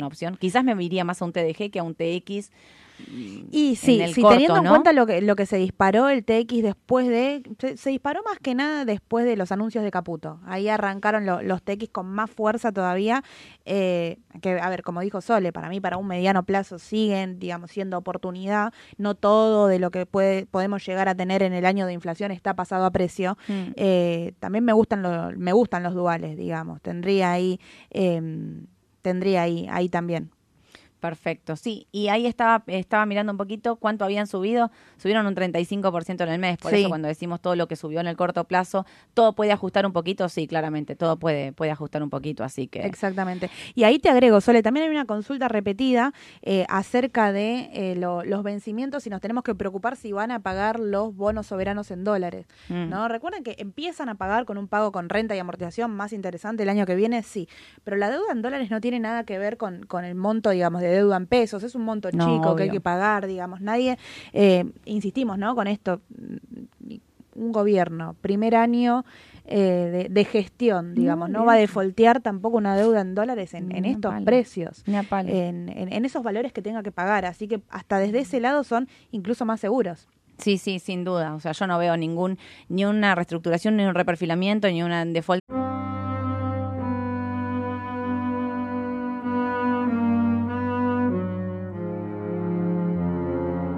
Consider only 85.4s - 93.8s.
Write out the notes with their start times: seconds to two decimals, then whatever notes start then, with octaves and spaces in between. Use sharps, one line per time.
85.53 G2 C4
86.77 G2 B3
88.00 G2
89.25 G2 B3
89.87 A#3
90.48 G2 B3
91.10 F#3
91.72 G#2 F3
92.96 F2 C#3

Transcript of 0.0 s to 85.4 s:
una opción. Quizás me iría más a un TDG que a un TX. Y sí, en sí, corto, teniendo en cuenta lo que, lo que se disparó el TX después de... Se, se disparó más que nada después de los anuncios de Caputo. Ahí arrancaron lo- los TX con más fuerza todavía. eh, que, a ver, como dijo Sole, para mí para un mediano plazo siguen, digamos, siendo oportunidad. No todo de lo que puede, podemos llegar a tener en el año de inflación está pasado a precio. Mm. Eh, también me gustan, lo- me gustan los duales, digamos. Tendría ahí... em, tendría ahí, ahí también. Perfecto, sí. Y ahí estaba, estaba mirando un poquito cuánto habían subido. Subieron un 35% en el mes. Por Sí. eso cuando decimos todo lo que subió en el corto plazo, todo puede ajustar un poquito. Sí, claramente, todo puede, puede ajustar un poquito. Así que Exactamente. Y ahí te agrego, Sole, también hay una consulta repetida eh, acerca de eh, lo- los vencimientos y nos tenemos que preocupar si van a pagar los bonos soberanos en dólares. Mm. ¿no? Recuerden que empiezan a pagar con un pago con renta y amortización más interesante el año que viene, sí. Pero la deuda en dólares no tiene nada que ver con, con el monto, digamos, de deuda en pesos. Es un monto No, chico que hay que pagar, digamos. Nadie, eh, insistimos, ¿no? Con esto, un gobierno, primer año eh, de, de gestión, digamos, no, va a defoltear tampoco una deuda en dólares en, estos palo. precios, en, en- en esos valores que tenga que pagar. Así que hasta desde ese lado son incluso más seguros. Sí, sí, sin duda. O sea, yo no veo ningún ni una reestructuración, ni un reperfilamiento, ni un default